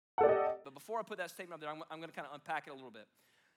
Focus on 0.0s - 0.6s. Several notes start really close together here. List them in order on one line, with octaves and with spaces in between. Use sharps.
F#5 A4 D5 G4 D#5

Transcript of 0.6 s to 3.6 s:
But before I put that statement up there, I'm, I'm going to kind of unpack it a little bit.